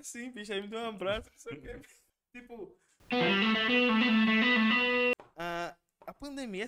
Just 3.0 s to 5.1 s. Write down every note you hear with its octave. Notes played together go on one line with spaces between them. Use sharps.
B3
F3
G3
A3
A3
B3
A3
B3
A3
A3
B3
A3
B3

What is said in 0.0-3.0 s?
sim, bicho, aí me deu um abraço, não sei o quê. Tipo,